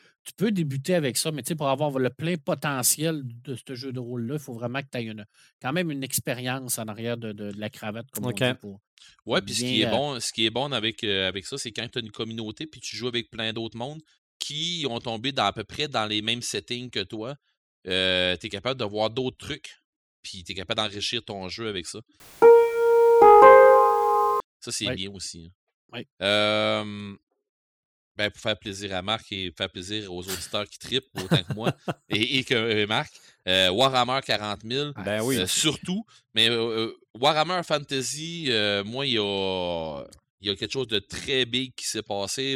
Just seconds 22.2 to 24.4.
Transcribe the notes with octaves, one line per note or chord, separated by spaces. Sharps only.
A#4
G#4
C5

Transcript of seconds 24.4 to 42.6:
Ça, c'est bien aussi. Hein. Oui. ben ben, pour faire plaisir à Marc et faire plaisir aux auditeurs qui tripent autant que moi et, que Marc. Warhammer 40 000, ben oui. surtout. Mais Warhammer Fantasy, moi, il y a il y a quelque chose de très big qui s'est passé.